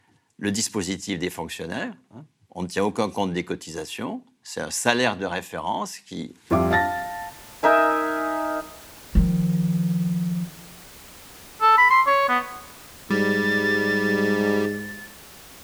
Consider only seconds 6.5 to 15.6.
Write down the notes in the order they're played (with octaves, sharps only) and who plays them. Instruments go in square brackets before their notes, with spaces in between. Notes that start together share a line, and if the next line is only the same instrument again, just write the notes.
[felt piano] F2 G3 F4 E5 D6
F5 A5 A6 A#6
[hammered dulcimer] D#4 A#4 E5 G#5
[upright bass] D#3 F3
[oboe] A4
B5
C6
C#5
B3
[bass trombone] G#2 [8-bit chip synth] G3 [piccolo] A6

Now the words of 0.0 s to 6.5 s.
le dispositif des fonctionnaires. Hein. On ne tient aucun compte des cotisations. C'est un salaire de référence qui